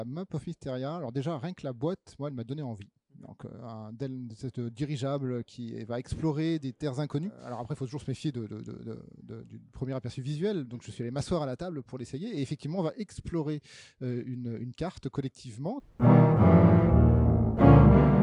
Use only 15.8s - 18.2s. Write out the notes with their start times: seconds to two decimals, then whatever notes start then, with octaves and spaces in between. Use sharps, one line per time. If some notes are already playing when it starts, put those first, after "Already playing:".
16.02 B2 D#3 E3 G3
16.37 F#2 A2 E3 F3 G3
16.87 A#1 D#2
17.22 A1
17.58 C#2 A#2 D3 F3 A#3 C#4
17.90 B2 D3 E3 G3 A#3